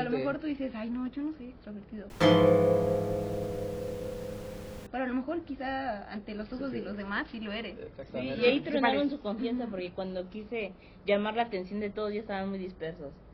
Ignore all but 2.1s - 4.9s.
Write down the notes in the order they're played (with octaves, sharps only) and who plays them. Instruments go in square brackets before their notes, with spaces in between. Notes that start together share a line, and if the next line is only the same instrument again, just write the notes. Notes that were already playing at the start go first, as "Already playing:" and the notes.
[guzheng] G#2 E3 F3 B4 C6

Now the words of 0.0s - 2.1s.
Porque a lo mejor tú dices, ay, no, yo no soy extrovertido.